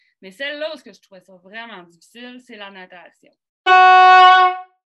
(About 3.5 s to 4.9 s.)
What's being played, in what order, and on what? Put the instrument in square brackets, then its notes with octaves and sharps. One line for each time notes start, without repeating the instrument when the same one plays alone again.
[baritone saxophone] F#4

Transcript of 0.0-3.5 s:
Mais celle-là où je trouvais ça vraiment difficile, c'est la natation.